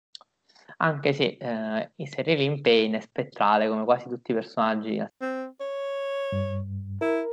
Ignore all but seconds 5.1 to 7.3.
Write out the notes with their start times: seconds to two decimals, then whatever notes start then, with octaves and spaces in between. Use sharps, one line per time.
5.21 C4
5.60 C#5
6.32 G2
7.01 E4 A#4